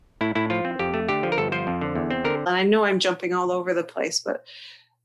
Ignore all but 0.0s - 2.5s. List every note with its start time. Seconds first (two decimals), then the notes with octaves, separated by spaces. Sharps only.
0.21 A2 E4
0.35 A2 E4
0.50 F3 F4
0.65 C4
0.79 F2 G4
0.94 A3
1.09 D3 G4
1.23 F3
1.32 A#4
1.38 G1 A4
1.52 F3 C5
1.67 F2
1.81 D3
1.95 E2
2.10 C4
2.24 D3 A#4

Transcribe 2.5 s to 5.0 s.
And I know I'm jumping all over the place, but